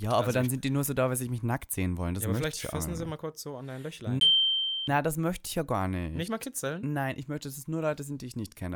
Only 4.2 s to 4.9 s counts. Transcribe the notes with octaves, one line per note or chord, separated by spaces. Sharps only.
G7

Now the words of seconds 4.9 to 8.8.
Na, das möchte ich ja gar nicht. Nicht mal kitzeln? Nein, ich möchte, dass es nur Leute sind, die ich nicht kenne.